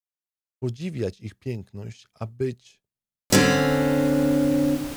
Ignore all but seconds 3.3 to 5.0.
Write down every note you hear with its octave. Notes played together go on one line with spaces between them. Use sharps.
D3 C4 C#4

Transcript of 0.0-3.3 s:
Podziwiać ich piękność, a być